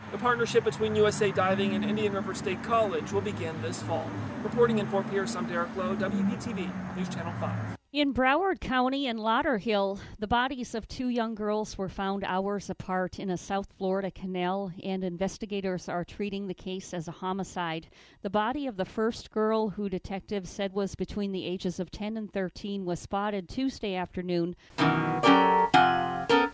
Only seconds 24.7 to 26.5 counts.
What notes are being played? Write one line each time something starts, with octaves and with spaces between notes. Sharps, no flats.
F#2 B2 D#3 E3 F#4
F#3 C#4 G4 A4 A#4 D5
F2 C3 F4 F#5 G#5
B3 C#4 A4 A#4